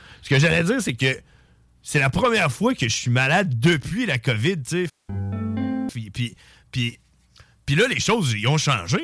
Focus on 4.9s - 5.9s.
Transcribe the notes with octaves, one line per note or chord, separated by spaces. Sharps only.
G2
A3
C4